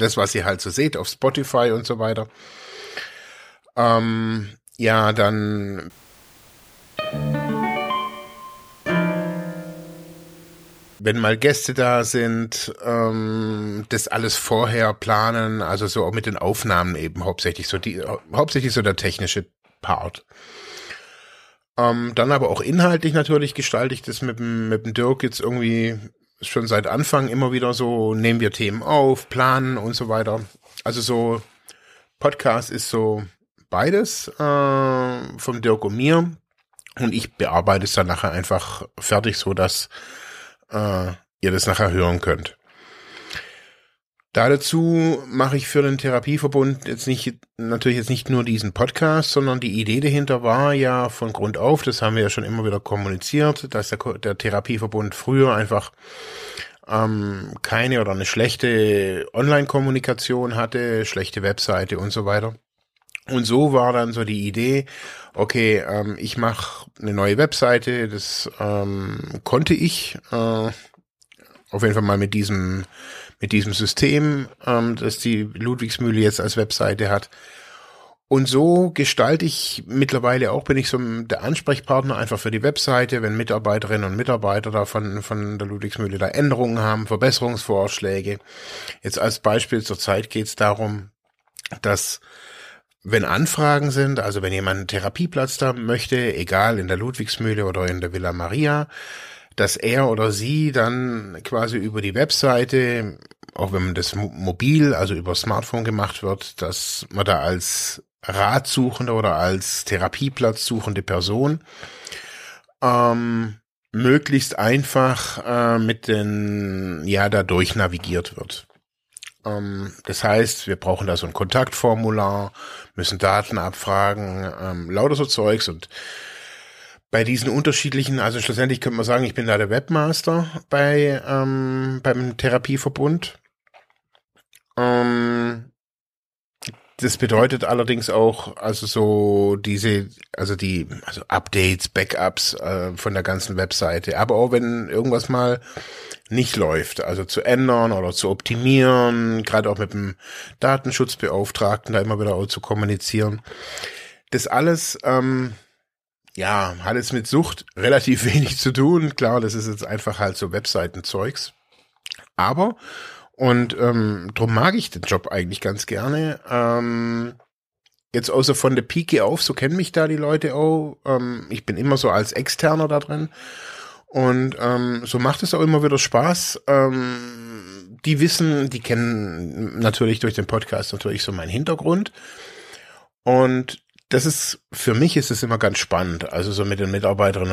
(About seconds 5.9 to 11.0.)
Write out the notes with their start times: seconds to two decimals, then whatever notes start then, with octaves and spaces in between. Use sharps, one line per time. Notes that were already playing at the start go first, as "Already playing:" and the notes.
6.99 D#5
7.13 D2
7.34 D4
7.49 A3
7.63 F#4
7.76 D5
7.90 C6
8.86 E3 F3 D#4 D5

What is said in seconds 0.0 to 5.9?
das, was ihr halt so seht auf Spotify und so weiter. Ähm, ja, dann,